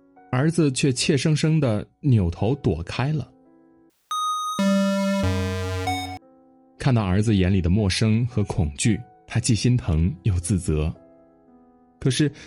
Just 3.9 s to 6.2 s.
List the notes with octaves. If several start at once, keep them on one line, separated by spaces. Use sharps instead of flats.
D#6
G3
F#2
F#5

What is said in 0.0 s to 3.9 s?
儿子却怯生生的扭头躲开了。